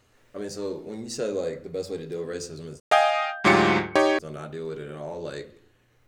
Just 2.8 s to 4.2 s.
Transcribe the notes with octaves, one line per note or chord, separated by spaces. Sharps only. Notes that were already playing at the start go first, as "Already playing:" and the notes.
D#5 F5 G5 G#5 D#6 G6
D2 G#2 F#3 F4 G4 C#7
D#4 G4 C#5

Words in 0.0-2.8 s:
I mean, so when you said like the best way to deal with racism is